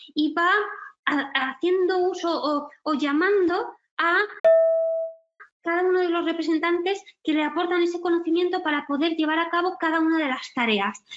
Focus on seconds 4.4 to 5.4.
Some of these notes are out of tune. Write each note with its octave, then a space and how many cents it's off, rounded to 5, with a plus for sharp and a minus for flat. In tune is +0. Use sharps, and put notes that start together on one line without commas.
E5 -15